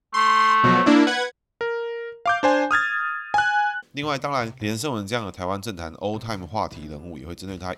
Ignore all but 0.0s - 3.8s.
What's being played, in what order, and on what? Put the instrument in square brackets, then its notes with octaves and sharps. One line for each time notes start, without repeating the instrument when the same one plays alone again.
[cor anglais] A3 [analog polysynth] C6
[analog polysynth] B2 F3 F#3
A#3 D4 E4
B4 F#5 G#6
[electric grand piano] A#4
F5 D6 G6
D4 C5 G#5
D#6 F6 G#6 A6
G#5 F#6